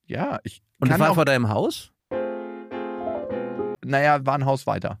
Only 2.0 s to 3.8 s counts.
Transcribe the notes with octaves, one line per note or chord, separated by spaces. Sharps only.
A3 C4 F4 G#4 C5
A3 C4 F4 G#4
F5
E5
D5
C5
B2 G#3 C4 F4 B4
G#4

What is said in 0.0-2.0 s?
Ja, ich Und das kann war auch, vor deinem Haus?